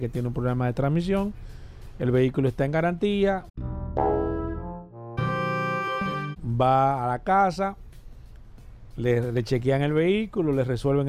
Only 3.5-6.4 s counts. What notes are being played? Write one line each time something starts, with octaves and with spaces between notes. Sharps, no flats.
D#1 B1 G3
C#2 E4
F3
A#2
B2 D#3 F#3 G4 C5
D3 G3